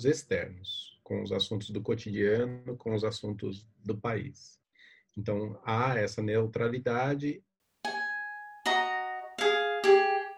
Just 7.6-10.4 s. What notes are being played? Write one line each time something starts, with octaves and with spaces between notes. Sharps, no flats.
G#5
F#4 D#5 A#5
G#4 F5
G4 G#4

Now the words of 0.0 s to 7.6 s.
externos, com os assuntos do cotidiano, com os assuntos do país. Então, há essa neutralidade